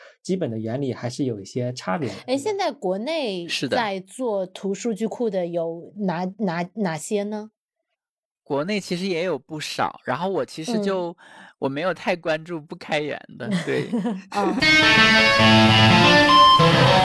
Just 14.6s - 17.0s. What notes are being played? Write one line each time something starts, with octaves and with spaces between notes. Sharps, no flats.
D#4
A3
A3
C#5
A2
A2
F3
D4
C6
E3
C2
F#3